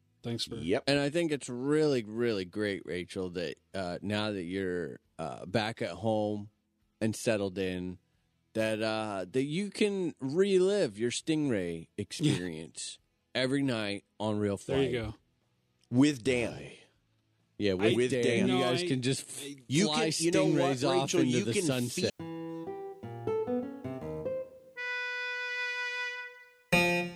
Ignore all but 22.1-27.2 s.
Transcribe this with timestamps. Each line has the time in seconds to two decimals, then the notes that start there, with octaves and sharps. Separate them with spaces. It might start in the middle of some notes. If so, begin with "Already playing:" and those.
22.19 E3
22.67 G4
23.03 A#2
23.27 A4
23.47 B3
23.63 C#4
23.84 C3
24.01 D#2
24.25 C5
24.78 B4
26.73 F3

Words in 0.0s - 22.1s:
Thanks for Yep. And I think it's really, really great, Rachel, that uh, now that you're uh, back at home and settled in, that uh, that you can relive your Stingray experience every night on Real Flight. There you go. With Dan. Yeah, with, With Dan, Dan. you guys I- can just f- You fly can, you know what, Stingrays off Rachel? into You the can sunset.